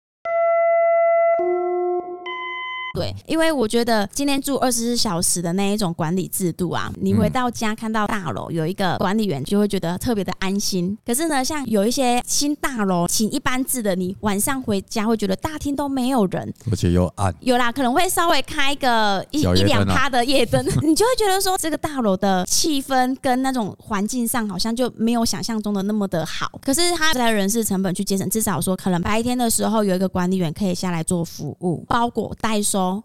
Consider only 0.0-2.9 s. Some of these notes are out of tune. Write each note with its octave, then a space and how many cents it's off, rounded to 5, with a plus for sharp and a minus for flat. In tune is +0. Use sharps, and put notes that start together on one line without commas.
E5 +35
F4 +35
C6 -45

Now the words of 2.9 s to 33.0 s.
对，因为我觉得今天住二十四小时的那一种管理制度啊，你回到家看到大楼有一个管理员，就会觉得特别的安心。可是呢，像有一些。新大楼请一般制的，你晚上回家会觉得大厅都没有人，而且又暗。有啦，可能会稍微开个一一两趴的夜灯， 你就会觉得说这个大楼的气氛跟那种环境上好像就没有想象中的那么的好。可是他在人事成本去节省，至少说可能白天的时候有一个管理员可以下来做服务，包裹代收。